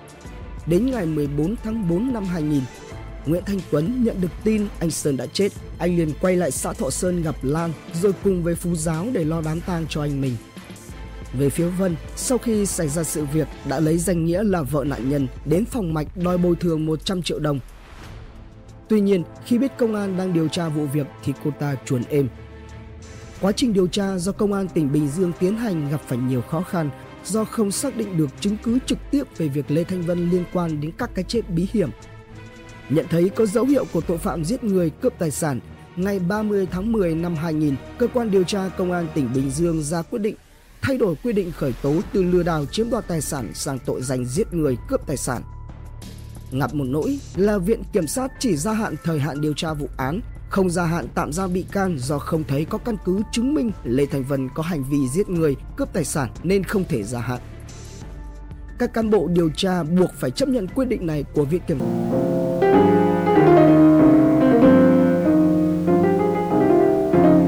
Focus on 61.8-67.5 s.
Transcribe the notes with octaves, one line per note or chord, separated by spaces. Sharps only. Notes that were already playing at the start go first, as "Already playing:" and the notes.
Already playing: C2 A#2 F3
C#2 C3 F3
G4
G2 F3 G#4
G#4
D#2 D#3 G4
F4
D#4
D#4
C#2 C3 D#3
C4
A#3
G2 F3 C4
F2 D#3 D#4
G2 F3 F4
G4
G#4
G#4
C2 C3 D#3 G#4
G4
F4
G4
F2 C#3 F3 F4
D#4